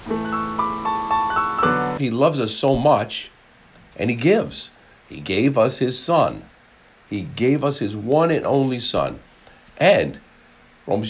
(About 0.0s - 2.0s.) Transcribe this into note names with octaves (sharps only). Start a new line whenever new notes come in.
A2 E3 A3
F#6
C#6 E6
B5 D6
A5 C#6
A5 C#6
F#6
C#6 E6
E6
D3 F#3 B3 D6 F#6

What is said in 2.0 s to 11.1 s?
he loves us so much and he gives. He gave us his son. He gave us his one and only son. And Romans